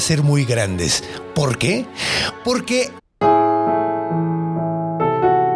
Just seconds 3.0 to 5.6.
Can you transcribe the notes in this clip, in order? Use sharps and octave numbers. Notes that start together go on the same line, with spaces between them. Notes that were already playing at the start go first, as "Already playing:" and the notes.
A2 G#4
A3
E3
A2
C3 A4
F#4